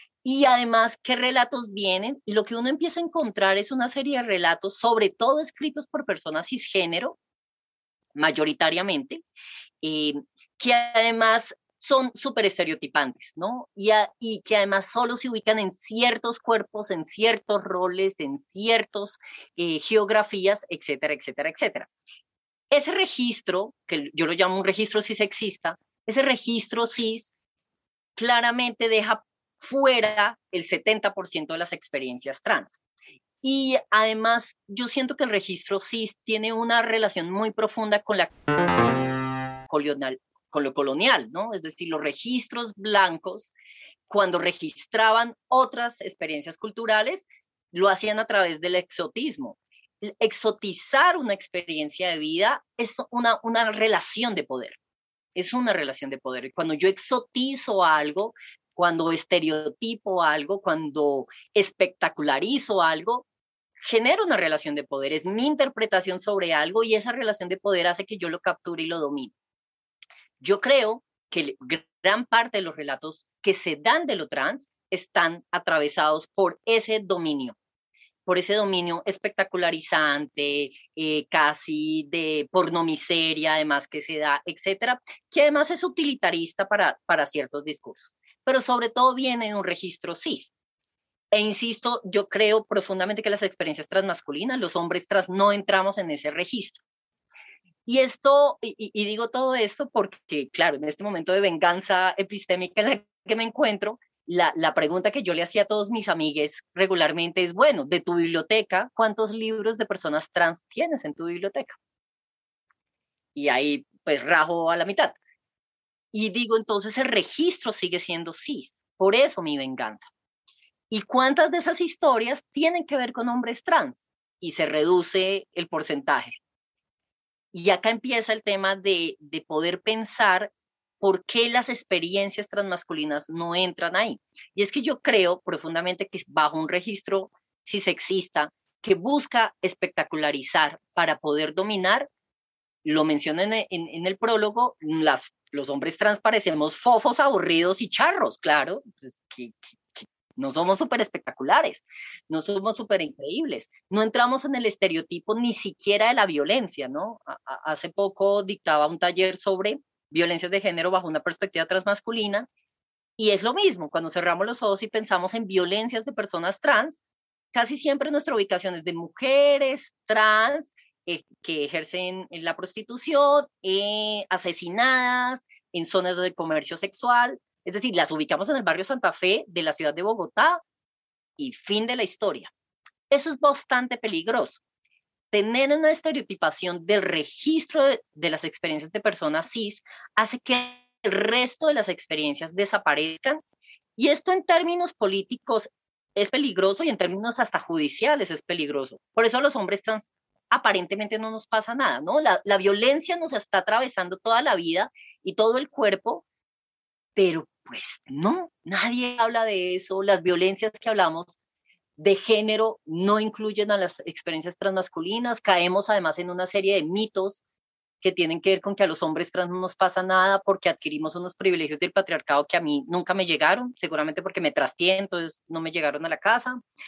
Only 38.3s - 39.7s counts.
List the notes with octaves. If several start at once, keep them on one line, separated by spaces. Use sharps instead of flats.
D3
F3
F2
A#2
C3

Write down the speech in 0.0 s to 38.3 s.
Y además, qué relatos vienen. Y lo que uno empieza a encontrar es una serie de relatos, sobre todo escritos por personas cisgénero, mayoritariamente, eh, que además son súper estereotipantes, ¿no? Y, y, que además solo se ubican en ciertos cuerpos, en ciertos roles, en ciertas eh, geografías, etcétera, etcétera, etcétera. Ese registro, que yo lo llamo un registro cisexista, ese registro cis claramente deja fuera el 70% de las experiencias trans. Y además, yo siento que el registro cis tiene una relación muy profunda con, la